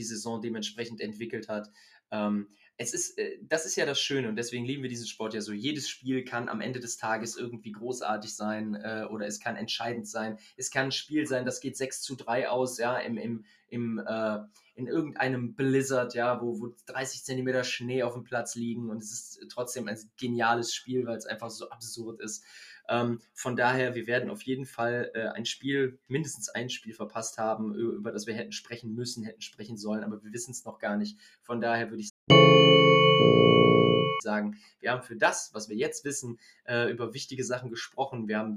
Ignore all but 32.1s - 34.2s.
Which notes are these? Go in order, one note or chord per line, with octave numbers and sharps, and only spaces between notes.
C#2 C#3 E3 A4 C5 C#6 C#7 F#7
A#1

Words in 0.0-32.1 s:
Saison dementsprechend entwickelt hat. Ähm, es ist, äh, das ist ja das Schöne und deswegen lieben wir diesen Sport ja so. Jedes Spiel kann am Ende des Tages irgendwie großartig sein äh, oder es kann entscheidend sein. Es kann ein Spiel sein, das geht 6 zu 3 aus, ja, im, im, im, äh, in irgendeinem Blizzard, ja, wo, wo 30 Zentimeter Schnee auf dem Platz liegen und es ist trotzdem ein geniales Spiel, weil es einfach so absurd ist. Ähm, von daher, wir werden auf jeden Fall äh, ein Spiel, mindestens ein Spiel verpasst haben, über das wir hätten sprechen müssen, hätten sprechen sollen, aber wir wissen es noch gar nicht. Von daher würde ich